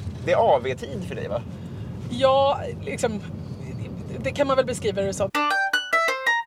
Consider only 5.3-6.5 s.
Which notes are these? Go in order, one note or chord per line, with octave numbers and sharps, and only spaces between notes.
D4
G5
F#6
E5
C5
A#5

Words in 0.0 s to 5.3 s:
det är AV-tid för dig, va? Ja, liksom... Det kan man väl beskriva det som.